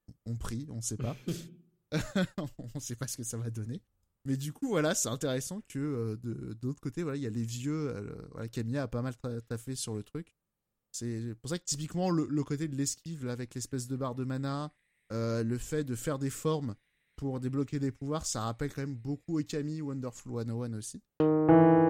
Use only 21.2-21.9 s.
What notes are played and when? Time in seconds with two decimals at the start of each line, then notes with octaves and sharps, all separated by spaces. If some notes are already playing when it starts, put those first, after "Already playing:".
Already playing: D#3
21.48 E3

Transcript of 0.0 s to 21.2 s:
on prie, on sait pas. on sait pas ce que ça va donner. Mais du coup, voilà, c'est intéressant que euh, de, l'autre côté, voilà, il y a les vieux. Euh, Camilla a pas mal taffé sur le truc. C'est pour ça que typiquement le, côté de l'esquive avec l'espèce de barre de mana, euh, le fait de faire des formes pour débloquer des pouvoirs, ça rappelle quand même beaucoup Okami Wonderful 101 aussi.